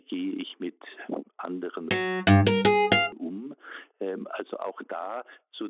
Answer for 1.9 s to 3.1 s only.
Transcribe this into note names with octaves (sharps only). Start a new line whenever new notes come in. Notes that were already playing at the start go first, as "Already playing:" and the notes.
F#3
G2
A#4
G#4
F5